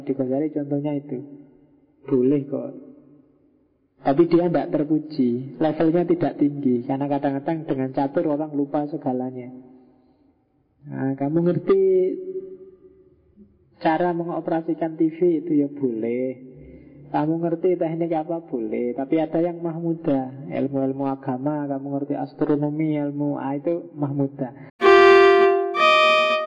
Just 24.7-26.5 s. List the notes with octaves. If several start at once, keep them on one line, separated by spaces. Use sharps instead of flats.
F4 G4
D#5 D6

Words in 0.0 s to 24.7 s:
di contohnya itu. Boleh kok. Tapi dia tidak terpuji, levelnya tidak tinggi, karena kadang-kadang dengan catur orang lupa segalanya. Nah, kamu ngerti cara mengoperasikan TV itu ya boleh. Kamu ngerti teknik apa boleh, tapi ada yang mahmuda, ilmu-ilmu agama, kamu ngerti astronomi, ilmu ah, itu mahmuda.